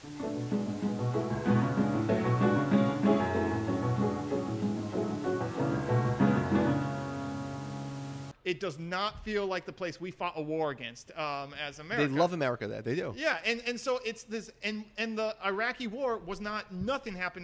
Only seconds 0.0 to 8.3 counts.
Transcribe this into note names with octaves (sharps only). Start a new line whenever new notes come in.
D3
A3 D4
B2
G#3 D4 G#4
G#2
G#3 B3
B2
A3 E4 G#4
C#2
B2 G#3 B3
C#3
G#3 D4
A2
F#3 A3
B2
G#3 D4 F#4
C#3
G#3 C#4
D3
G#3 C#4 E4 G#4
F#2
E3 A3
A2
F#3 C#4
B2
G#3 D4 G#4
D3
F#3 C#4 G#4
A2
E3 G#3
G#2
F#3 A3 E4 G#4
D3
F#3 C#4 F#4
E2
C#3 E3 A3 D4
C#2
B2 A3
C#2
C#3 G#3 B3
F#2
E3 G#3 B3 D4
C#3